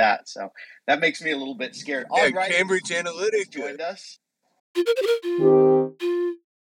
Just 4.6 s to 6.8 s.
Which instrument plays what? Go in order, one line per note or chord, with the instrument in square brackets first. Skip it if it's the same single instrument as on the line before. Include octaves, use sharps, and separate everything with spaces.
[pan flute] F4
A#4
C5
G4
A#4
F4
[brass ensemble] D#3 C4 G4
[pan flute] F4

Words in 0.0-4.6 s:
that. So that makes me a little bit scared. Yeah, All right, Cambridge Analytica. joined us.